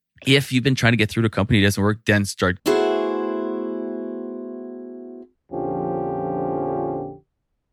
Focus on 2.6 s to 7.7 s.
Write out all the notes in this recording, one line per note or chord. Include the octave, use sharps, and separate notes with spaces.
A3 B3 E4 F#4 G#4 C5
A#1 F2 D3 F3 C#4 G4